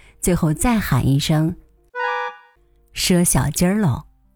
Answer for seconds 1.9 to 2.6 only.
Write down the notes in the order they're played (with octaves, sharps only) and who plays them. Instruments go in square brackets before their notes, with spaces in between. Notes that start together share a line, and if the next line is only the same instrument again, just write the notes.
[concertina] B4
A#5
G#5
D6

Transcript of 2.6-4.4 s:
：“赊小鸡儿喽！”